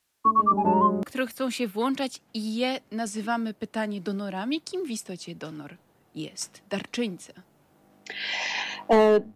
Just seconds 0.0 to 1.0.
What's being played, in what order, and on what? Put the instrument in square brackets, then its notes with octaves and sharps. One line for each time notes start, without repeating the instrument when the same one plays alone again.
[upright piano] A3 [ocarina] C#6
[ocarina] C#6
[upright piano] G#3
[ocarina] D6
[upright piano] G3
[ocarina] G#5
[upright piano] F#3 G#3 [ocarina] A5
[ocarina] A#5
C6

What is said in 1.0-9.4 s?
które chcą się włączać i je nazywamy pytanie donorami. Kim w istocie donor jest? Darczyńca. E,